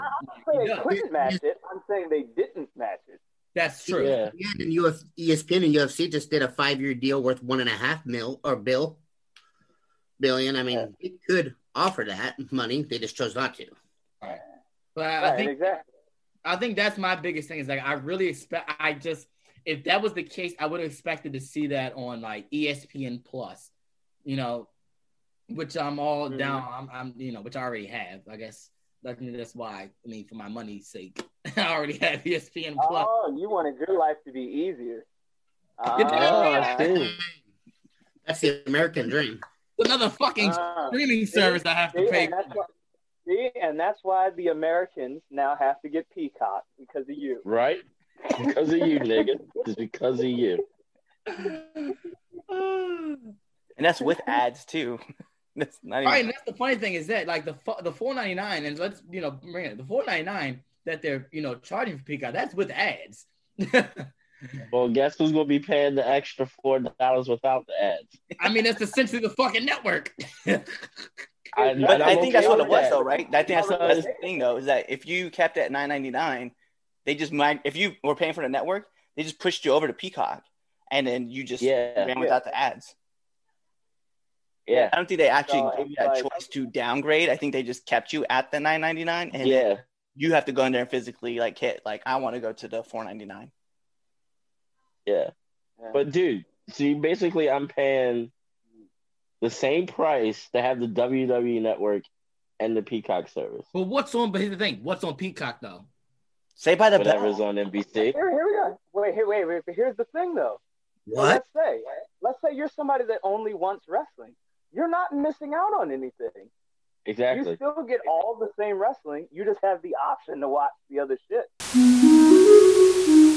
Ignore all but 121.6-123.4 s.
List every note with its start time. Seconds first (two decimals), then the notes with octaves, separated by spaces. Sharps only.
121.74 B3
122.03 D#4
122.31 F#4
122.44 G#4
122.60 F#4
122.74 F#4
123.06 D#4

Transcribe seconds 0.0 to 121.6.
I'm not saying they Yeah. couldn't match it. I'm saying they didn't match it. That's true. Yeah. Yeah, and Uf, ESPN and UFC just did a five-year deal worth one and a half mil or bill billion. I mean, it could offer that money. They just chose not to. But I, I think exactly. I think that's my biggest thing is like I really expect I just if that was the case, I would have expected to see that on like ESPN Plus, you know, which I'm all Mhm. down. I'm, I'm you know, which I already have. I guess that's that's why. I mean, for my money's sake, I already have ESPN Plus. Oh, you wanted your life to be easier. You know what I mean? That's the American dream. Another fucking Ah. streaming service I have to See, pay. that's why, see, and that's why the Americans now have to get Peacock because of you. Right? Because of you, nigga. It's because of you. And that's with ads too. That's not even Right, and that's the funny thing is that like the the four ninety nine, and let's you know bring it the four ninety nine that they're you know charging for Peacock. That's with ads. Well, guess who's gonna be paying the extra four dollars without the ads? I mean, that's essentially the fucking network. I, But I'm I think that's what it was, that. though, right? I think that's the that's thing, though, is that if you kept at nine ninety nine, they just might. If you were paying for the network, they just pushed you over to Peacock, and then you just Yeah. ran without the ads. Yeah, I don't think they actually So, gave you that like- choice to downgrade. I think they just kept you at the nine ninety nine, and yeah, you have to go in there and physically like hit like I want to go to the four ninety nine. yeah. Yeah. But dude, see, basically, I'm paying the same price to have the WWE Network and the Peacock service. But what's on? But here's the thing: what's on Peacock though? Say by the Whatever's bell. on NBC. Here, here we go. Wait, here, wait, wait. Here's the thing, though. What? Let's say, let's say you're somebody that only wants wrestling. You're not missing out on anything. Exactly. You still get all the same wrestling. You just have the option to watch the other shit